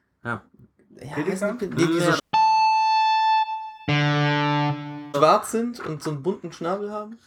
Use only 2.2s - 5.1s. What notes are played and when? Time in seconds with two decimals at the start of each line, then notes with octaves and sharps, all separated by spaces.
2.34 A5
3.89 D3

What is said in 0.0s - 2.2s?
Ja. Ja, Pelikan? heißen die, die, Ja, so doch.